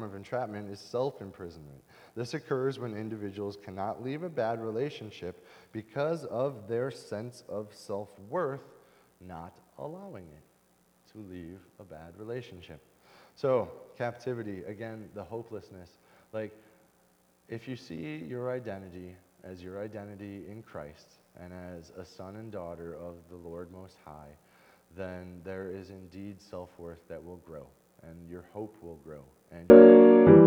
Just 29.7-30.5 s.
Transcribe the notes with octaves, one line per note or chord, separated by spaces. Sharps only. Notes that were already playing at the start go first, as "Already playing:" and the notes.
Already playing: F#3 A#3 D4 A#4 C#5
E3 G3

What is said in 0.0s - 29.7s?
of entrapment is self imprisonment. This occurs when individuals cannot leave a bad relationship because of their sense of self worth not allowing it to leave a bad relationship. So, captivity, again, the hopelessness. Like, if you see your identity as your identity in Christ and as a son and daughter of the Lord Most High, then there is indeed self worth that will grow. and your hope will grow, and